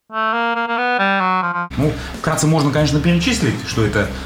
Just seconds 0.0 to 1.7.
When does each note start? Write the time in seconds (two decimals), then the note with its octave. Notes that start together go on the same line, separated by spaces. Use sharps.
0.12 A3
0.33 A#3
0.55 A#3
0.68 A#3
0.78 B3
0.99 G3
1.20 F#3
1.42 F3
1.53 F3